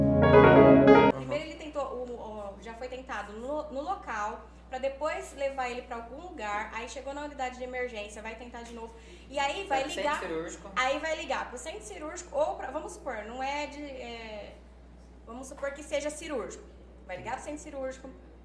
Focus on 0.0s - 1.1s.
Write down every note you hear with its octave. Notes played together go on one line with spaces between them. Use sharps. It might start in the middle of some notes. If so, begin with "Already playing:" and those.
Already playing: E2 C#3 G#3 C#4
A#4 C#5
G#4 B4
F#4 A#4
E4 G#4
G#4
A#4